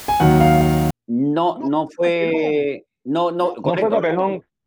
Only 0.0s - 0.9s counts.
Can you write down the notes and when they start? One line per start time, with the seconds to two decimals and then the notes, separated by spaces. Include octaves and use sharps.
0.08 G#5
0.20 D#2 D#3 F#3 F#5
0.40 F5
0.61 F5